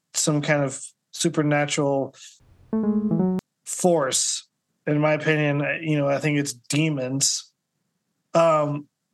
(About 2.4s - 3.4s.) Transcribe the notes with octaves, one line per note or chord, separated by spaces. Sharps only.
A3
G#3
E3
F#3